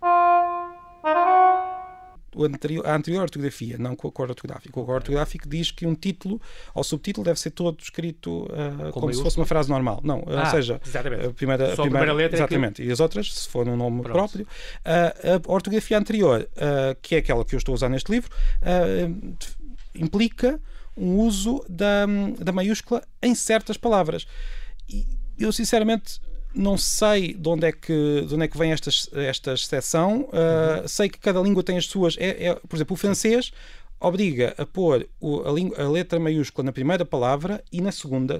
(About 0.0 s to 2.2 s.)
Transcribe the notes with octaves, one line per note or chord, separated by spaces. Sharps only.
F4
D#4
F4
F#4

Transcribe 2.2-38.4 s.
o, anterior, a anterior ortografia, não com o acordo ortográfico. O acordo ortográfico diz que um título ou subtítulo deve ser todo escrito uh, como se fosse uma frase normal. Não, ah, ou seja, exatamente. a primeira, a primeira, a primeira letra exatamente, é que... e as outras, se for um nome Pronto. próprio. Uh, a ortografia anterior, que é aquela que eu estou a usar neste livro, implica um uso da, da maiúscula em certas palavras. E eu, sinceramente, não sei de onde é que, de onde é que vem esta, esta exceção. Uh, uhum. Sei que cada língua tem as suas. É, é, por exemplo, o francês obriga a pôr o, a, língua, a, letra maiúscula na primeira palavra e na segunda,